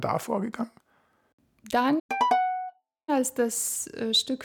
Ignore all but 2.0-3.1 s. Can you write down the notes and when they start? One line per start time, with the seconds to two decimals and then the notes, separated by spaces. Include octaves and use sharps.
2.11 G5
2.21 B5
2.31 F#5